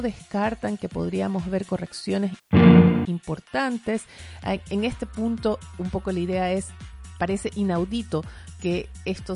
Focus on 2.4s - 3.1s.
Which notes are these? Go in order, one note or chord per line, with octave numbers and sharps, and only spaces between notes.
F#2 D3 F3 A#3